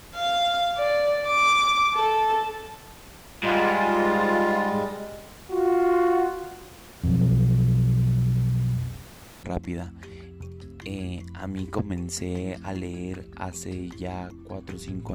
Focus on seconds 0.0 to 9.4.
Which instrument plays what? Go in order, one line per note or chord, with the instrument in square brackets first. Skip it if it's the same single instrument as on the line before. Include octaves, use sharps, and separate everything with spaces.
[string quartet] F5
D5
D6
A4
[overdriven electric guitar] G#2 [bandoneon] G3 G#3 [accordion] F4
[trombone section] F4 F#4
[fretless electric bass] B1 F2